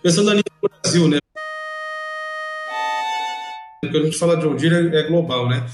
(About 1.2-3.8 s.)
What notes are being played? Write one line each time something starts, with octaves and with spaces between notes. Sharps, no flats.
D#5
F#5 A5